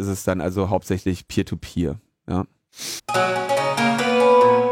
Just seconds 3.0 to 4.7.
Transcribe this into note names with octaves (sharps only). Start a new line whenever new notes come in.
G#4
F#3 G#3 F#4
C#4
C#4
C#3 D#4
C#3 A#3 A#4
A#3 B3 B4
C#4
A#2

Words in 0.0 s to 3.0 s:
ist es dann also hauptsächlich Peer-to-Peer. -Peer, ja.